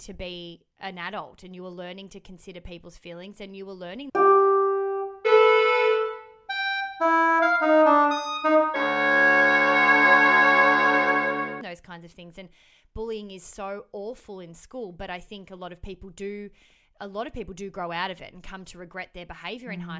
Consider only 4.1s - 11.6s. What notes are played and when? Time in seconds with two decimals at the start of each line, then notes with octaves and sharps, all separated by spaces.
4.15 G4
5.26 A4 B4
6.49 G5
7.01 E4
7.42 F5
7.61 D#4
7.86 D4
8.11 D#6
8.44 D#4
8.75 D2 F#4 C#5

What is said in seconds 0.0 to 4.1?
to be an adult and you were learning to consider people's feelings and you were learning